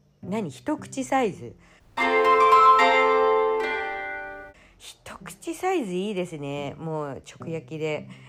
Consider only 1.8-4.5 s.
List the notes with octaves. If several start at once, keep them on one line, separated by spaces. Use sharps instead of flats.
C4 F4 A4 A#5 D6
C6 E6
D6
C6 E6
C4 F4 A4 A#5 D6
D4 G4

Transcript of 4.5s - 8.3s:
一口サイズいいですね。もう直焼きで。